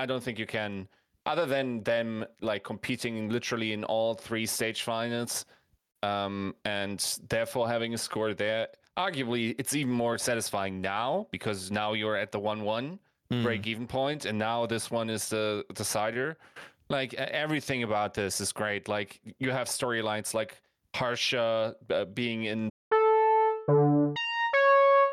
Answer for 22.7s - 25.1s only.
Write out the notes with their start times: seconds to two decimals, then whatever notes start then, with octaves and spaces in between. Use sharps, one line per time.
22.91 A4
23.68 D3
24.16 A#5
24.53 C#5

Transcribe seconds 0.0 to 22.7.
I don't think you can, other than them like competing literally in all three stage finals, um, and therefore having a score there. Arguably, it's even more satisfying now because now you're at the one-one Mm. break even point, and now this one is the decider. Like everything about this is great. Like you have storylines like Harsha uh, being in